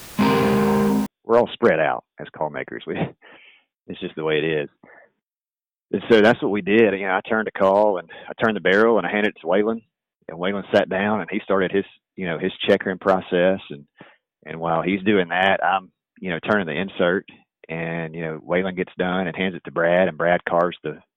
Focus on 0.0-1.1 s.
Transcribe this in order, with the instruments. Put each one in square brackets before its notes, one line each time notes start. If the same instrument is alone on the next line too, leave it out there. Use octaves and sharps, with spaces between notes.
[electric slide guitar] G#3 C4 G4 A#4